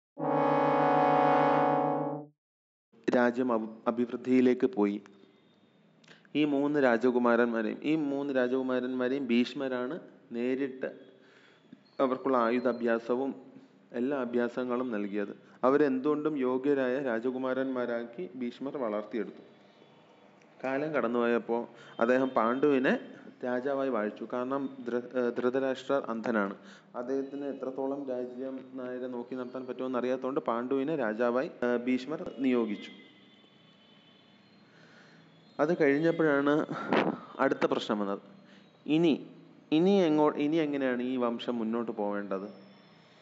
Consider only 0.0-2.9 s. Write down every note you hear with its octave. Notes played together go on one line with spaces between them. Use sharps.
D3 D#3 B3 C#4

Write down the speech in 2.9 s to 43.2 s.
രാജ്യം അഭിവൃദ്ധിയിലേക്ക് പോയി. ഈ മൂന്ന് രാജകുമാരന്മാരെയും ഈ മൂന്ന് രാജകുമാരന്മാരെയും ഭീഷ്മരാണ് നേരിട്ട് അവർക്കുള്ള ആയുധാഭ്യാസവും എല്ലാ അഭ്യാസങ്ങളും നൽകിയത്. അവരെന്തുകൊണ്ടും യോഗ്യരായ രാജകുമാരന്മാരാക്കി ഭീഷ്മർ വളർത്തിയെടുത്തു. കാലം കടന്നുപോയപ്പോൾ അദ്ദേഹം പാണ്ഡുവിനെ രാജാവായി വാഴിച്ചു. കാരണം ധൃ ഏഹ് ധൃതരാഷ്ട്രർ അന്ധനാണ്. അദ്ദേഹത്തിന് എത്രത്തോളം രാജ്യം നായരെ നോക്കി നടത്താൻ പറ്റുമെന്ന് അറിയാത്തതുകൊണ്ട് പാണ്ഡുവിനെ രാജാവായി ഭീഷ്മർ നിയോഗിച്ചു. അത് കഴിഞ്ഞപ്പോഴാണ് അടുത്ത പ്രശ്നം വന്നത്. ഇനി ഇനി എങ്ങോ ഇനി എങ്ങനെയാണ് ഈ വംശം മുന്നോട്ട് പോവേണ്ടത്?